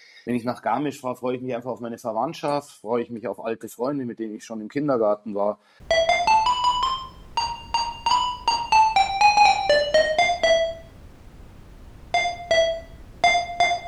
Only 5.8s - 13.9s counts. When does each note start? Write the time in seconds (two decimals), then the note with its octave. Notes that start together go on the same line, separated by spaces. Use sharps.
5.91 E5
6.09 F5
6.27 A5
6.46 B5
6.64 B5
6.83 C6
7.37 A#5
7.74 A#5
8.06 A#5
8.11 B5
8.48 A#5
8.72 A5
8.96 G5
9.21 G#5
9.37 G#5
9.45 G5
9.69 D5
9.94 D#5
10.19 F5
10.43 E5
12.14 F5
12.51 E5
13.24 F5
13.60 F5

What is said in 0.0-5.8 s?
Wenn ich nach Garmisch fahre, freue ich mich einfach auf meine Verwandtschaft, freue ich mich auf alte Freunde, mit denen ich schon im Kindergarten war.